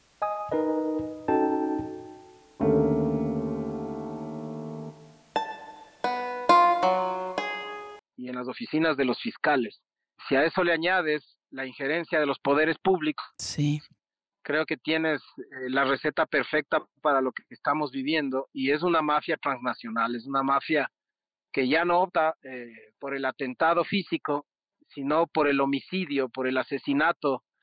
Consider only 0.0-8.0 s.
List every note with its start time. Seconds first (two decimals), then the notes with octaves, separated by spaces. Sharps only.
0.22 D#5 G#5 D#6
0.51 D#4 A#4 B4 D#5
1.28 C#4 D#4 F#4 A4 G5 A5
2.60 D#2 D3 A3 A#3 C#4
5.36 A5
6.04 B3
6.49 F4
6.83 F#3
7.38 G#4